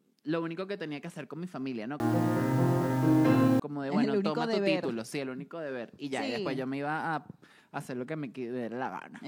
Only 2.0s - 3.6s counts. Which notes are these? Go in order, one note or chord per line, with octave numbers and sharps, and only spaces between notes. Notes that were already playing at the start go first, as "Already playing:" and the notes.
Already playing: A#2 D#4
F3
C3
F3
C3
D#3
A#2 C4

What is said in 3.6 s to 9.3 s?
Como de, bueno, toma tu deber. título, sí, el único deber. Y ya, y después yo me iba a hacer lo que me diera la gana.